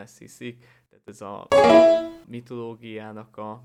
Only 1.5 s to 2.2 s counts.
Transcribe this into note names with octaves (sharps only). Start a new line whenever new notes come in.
C#5
G#4
A#3
E4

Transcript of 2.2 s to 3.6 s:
mitológiának a